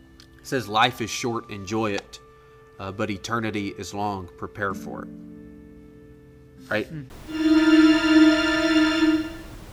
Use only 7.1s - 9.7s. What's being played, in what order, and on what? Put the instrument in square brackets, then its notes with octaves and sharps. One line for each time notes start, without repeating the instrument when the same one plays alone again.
[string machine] D#4 E4 F6 A6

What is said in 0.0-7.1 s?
It says, "Life is short, enjoy it, uh, but eternity is long. Prepare for it." Right?